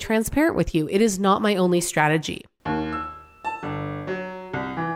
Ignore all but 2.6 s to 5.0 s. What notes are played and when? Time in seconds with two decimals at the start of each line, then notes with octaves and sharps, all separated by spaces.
2.65 D#2
2.92 E6
3.45 A5
3.63 G1
4.07 F#3
4.54 C2
4.77 E3